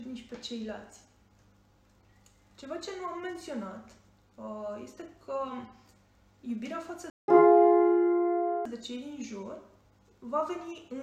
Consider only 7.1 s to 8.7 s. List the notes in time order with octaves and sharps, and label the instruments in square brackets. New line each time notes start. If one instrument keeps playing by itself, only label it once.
[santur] F4 G#4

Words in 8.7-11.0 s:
de cei din jur va veni